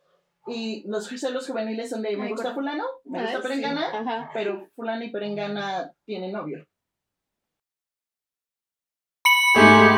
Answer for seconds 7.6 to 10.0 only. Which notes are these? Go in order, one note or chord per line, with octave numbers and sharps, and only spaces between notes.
B5 C#7 F#7
G#2 A3 G4 G#4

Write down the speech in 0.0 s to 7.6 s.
y los celos juveniles son de me Ay, gusta fulano, me gusta sí. perengana, Ajá. pero fulano y perengana tienen novio.